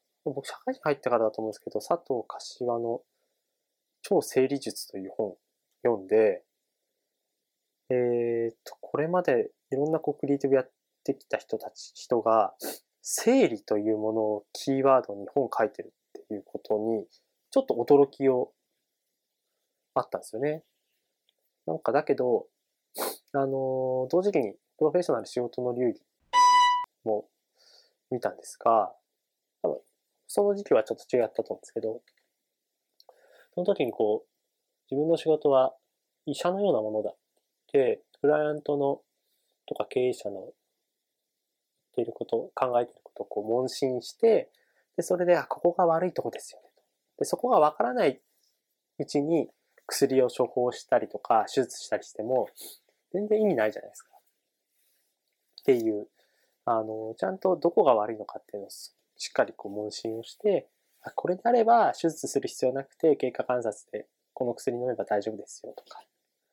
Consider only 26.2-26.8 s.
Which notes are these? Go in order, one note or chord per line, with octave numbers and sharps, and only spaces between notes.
B5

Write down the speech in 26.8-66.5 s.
も見たんですが、多分その時期はちょっと違ったと思うんですけど、その時にこう、自分の仕事は医者のようなものだって、クライアントのとか経営者の言っていること、考えていることをこう問診して、で、それで、あ、ここが悪いとこですよね。で、そこがわからないうちに薬を処方したりとか、手術したりしても、全然意味ないじゃないですか。っていう、あの、ちゃんとどこが悪いのかっていうのをしっかりこう問診をして、あこれであれば手術する必要なくて経過観察でこの薬飲めば大丈夫ですよとか、